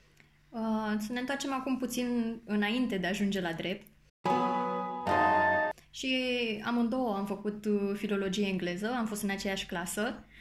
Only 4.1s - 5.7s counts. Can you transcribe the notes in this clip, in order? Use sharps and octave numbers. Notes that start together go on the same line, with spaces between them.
F#3 B3 G#5 B5 D#6
F#2 G#3 D#4 F5 A5 C6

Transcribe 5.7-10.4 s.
Și amândouă am făcut uh, filologie engleză, am fost în aceeași clasă.